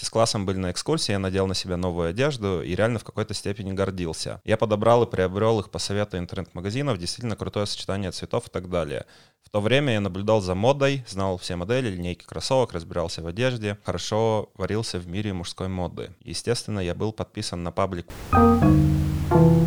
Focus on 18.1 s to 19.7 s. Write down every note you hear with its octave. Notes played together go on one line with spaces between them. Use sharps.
F2 A#3 G5 D#6
D2 D3 G3 D#4
C3 E3 F4 A5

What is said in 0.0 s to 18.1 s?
с классом были на экскурсии, я надел на себя новую одежду и реально в какой-то степени гордился. Я подобрал и приобрел их по совету интернет-магазинов, действительно крутое сочетание цветов и так далее. В то время я наблюдал за модой, знал все модели, линейки кроссовок, разбирался в одежде, хорошо варился в мире мужской моды. Естественно, я был подписан на паблик